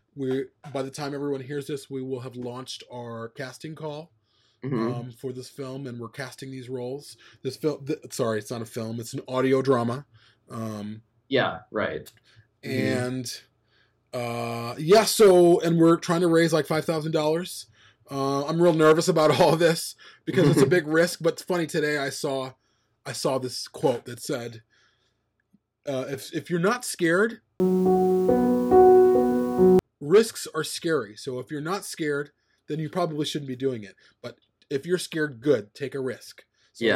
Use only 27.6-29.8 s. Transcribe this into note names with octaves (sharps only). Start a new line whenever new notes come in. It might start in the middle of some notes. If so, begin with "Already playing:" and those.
Already playing: F#3
F#4
B3
F#4
B3
F#3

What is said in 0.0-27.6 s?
we by the time everyone hears this, we will have launched our casting call Mhm. um, for this film, and we're casting these roles. This film, th- sorry, it's not a film; it's an audio drama. Um, yeah. Right. and uh, yeah, so and we're trying to raise like five thousand dollars. Uh, I'm real nervous about all this because it's a big risk. But it's funny today. I saw I saw this quote that said, uh, "If if you're not scared,